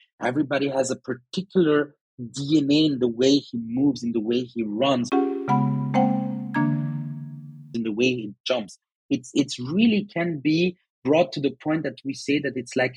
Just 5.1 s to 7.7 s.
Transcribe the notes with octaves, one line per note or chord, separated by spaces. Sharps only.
C#4 F4 G4 G#4 F#5
C#3 G#3 B3 F#5 B5
G#3 A#3 C4 C5 F#5 G5
D3 E3 A#3 D4 A#5 G#6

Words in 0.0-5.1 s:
Everybody has a particular DNA in the way he moves, in the way he runs,